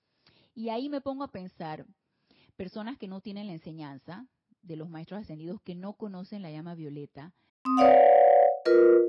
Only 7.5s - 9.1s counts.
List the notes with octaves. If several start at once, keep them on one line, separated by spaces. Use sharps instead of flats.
C4 D#6
B4 C#5 D5 F5 F#5
F4 A#4 B4 D#5